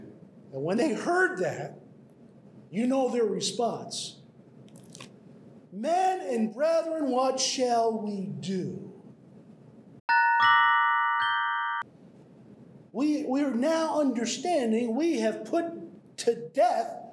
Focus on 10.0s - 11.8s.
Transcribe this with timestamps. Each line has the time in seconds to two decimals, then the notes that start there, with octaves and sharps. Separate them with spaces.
10.09 A#5 F#6 A6 A#6
10.40 D6 E6 F#6 A#6 B6 F#7
11.20 G6 A6 G7